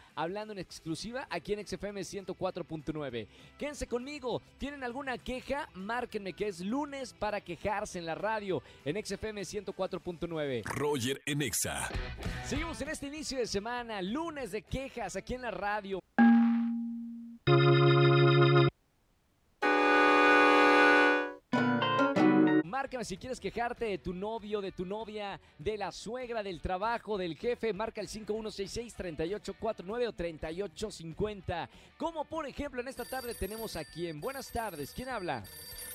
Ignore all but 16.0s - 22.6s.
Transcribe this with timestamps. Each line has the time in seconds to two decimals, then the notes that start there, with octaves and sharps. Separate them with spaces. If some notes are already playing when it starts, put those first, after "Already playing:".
16.19 A#3
17.47 C#3 F4 D#6
19.63 D4 F#4 G#4 B4 C#5
21.53 A#2 D3 B3 B4
21.82 C5 A#5 C6
21.99 C#4
22.16 D3 E3 F#3 G3 B3 D#4 F#4
22.47 A#5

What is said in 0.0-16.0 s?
hablando en exclusiva aquí en XFM 104.9. Quédense conmigo. ¿Tienen alguna queja? Márquenme que es lunes para quejarse en la radio en XFM 104.9. Roger en Exa. Seguimos en este inicio de semana, lunes de quejas aquí en la radio.